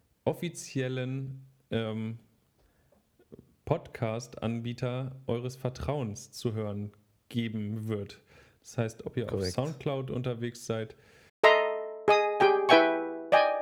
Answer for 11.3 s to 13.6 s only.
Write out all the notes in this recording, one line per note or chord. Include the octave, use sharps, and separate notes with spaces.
A4 D#5 E5 A#5 C6
G#4 D#5 D#6
G4 G#4 G5 G#5
E4 B4 E5 G5 G#5 C#6
D5 D#5 G5 G#5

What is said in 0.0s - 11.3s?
offiziellen ähm, Podcast-Anbieter eures Vertrauens zu hören geben wird. Das heißt, ob ihr Korrekt. auf Soundcloud unterwegs seid,